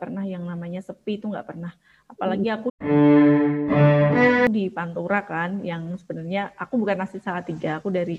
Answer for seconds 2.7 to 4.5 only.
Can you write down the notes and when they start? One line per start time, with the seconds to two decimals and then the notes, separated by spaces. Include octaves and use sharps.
2.83 D3
3.70 D3
4.13 B3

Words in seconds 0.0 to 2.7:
pernah yang namanya sepi itu nggak pernah. Apalagi aku